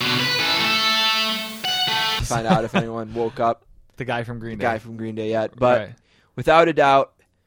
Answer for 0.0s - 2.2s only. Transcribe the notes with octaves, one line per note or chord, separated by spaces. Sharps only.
B2 D3
B4
E3 A4
A3 A4
F#5
A3